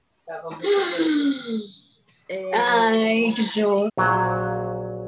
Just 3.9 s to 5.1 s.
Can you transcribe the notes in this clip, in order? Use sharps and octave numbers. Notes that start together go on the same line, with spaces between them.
A#1 A#2 F#3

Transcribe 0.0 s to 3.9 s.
É... Ai, Ju.